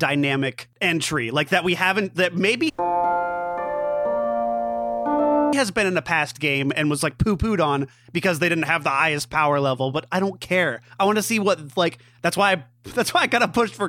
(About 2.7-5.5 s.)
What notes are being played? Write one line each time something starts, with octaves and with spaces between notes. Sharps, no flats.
F3
F5
D5
A#3
D4
E5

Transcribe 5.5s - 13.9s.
has been in a past game and was like poo pooed on because they didn't have the highest power level. But I don't care. I want to see what like that's why I, that's why I got to push for